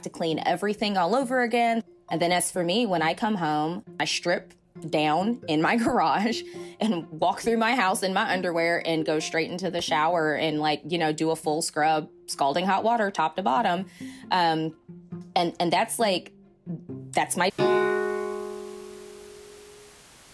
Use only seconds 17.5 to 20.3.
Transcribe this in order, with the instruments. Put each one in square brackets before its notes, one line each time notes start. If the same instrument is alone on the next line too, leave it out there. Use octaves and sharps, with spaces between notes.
[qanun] G#3 F#4